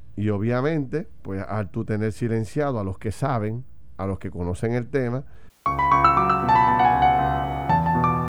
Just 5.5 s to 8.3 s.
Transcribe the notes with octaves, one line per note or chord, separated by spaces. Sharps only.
C#2 C#6
B5
C#2 C#6
E6
F#3 D6
E6
B2
A5
B5
B2 A5
F#5
G#5
C#2
F#5
C#2
C#2
E2 A5
A5
B2
D6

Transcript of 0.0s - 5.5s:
y obviamente, pues al tú tener silenciado a los que saben, a los que conocen el tema,